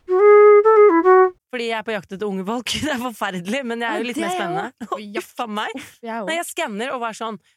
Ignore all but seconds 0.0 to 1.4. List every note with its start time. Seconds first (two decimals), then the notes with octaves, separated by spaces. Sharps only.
0.08 F#4
0.19 G#4
0.64 A4
0.76 G#4
0.89 E4
1.03 F#4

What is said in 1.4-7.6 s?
Fordi jeg er på jakt etter unge folk. Det er forferdelig, men jeg er jo litt mer er spennende. Å, Uff a meg. Jeg. Nei, jeg skanner og var sånn